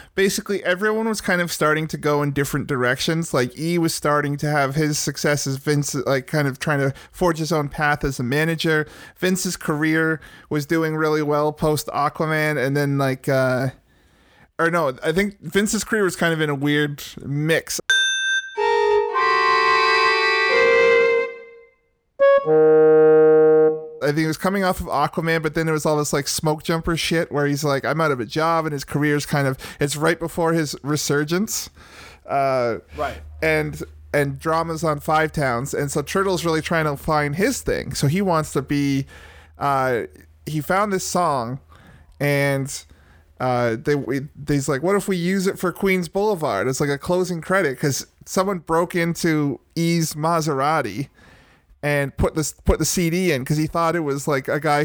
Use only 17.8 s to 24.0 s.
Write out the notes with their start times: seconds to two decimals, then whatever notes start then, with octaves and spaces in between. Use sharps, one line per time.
17.90 G6
18.57 G#4 A#4 A5
19.14 F#4 G4 A4 C6
20.52 A#4 C5
22.21 C#5
22.46 D#3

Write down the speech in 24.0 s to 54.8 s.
I think he was coming off of Aquaman, but then there was all this like smoke jumper shit where he's like, I'm out of a job, and his career's kind of it's right before his resurgence. Uh, Right. and and Drama's on Five Towns, and so Turtle's really trying to find his thing. So he wants to be. Uh, he found this song, and uh, they we, he's like, what if we use it for Queens Boulevard? It's like a closing credit because someone broke into E's Maserati and put this put the CD in because he thought it was like a guy